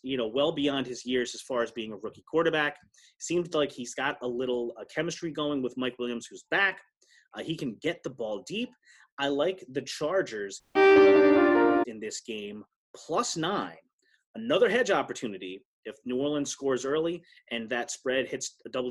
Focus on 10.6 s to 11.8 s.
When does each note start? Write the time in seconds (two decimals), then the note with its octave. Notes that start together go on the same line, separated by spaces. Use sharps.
10.75 D#4 G4
10.96 D4
11.16 D4
11.36 F4
11.55 A#4